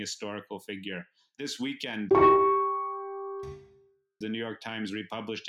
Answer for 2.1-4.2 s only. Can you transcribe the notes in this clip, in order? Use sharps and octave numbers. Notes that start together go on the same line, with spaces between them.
G4 C#6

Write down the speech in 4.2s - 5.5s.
the New York Times republished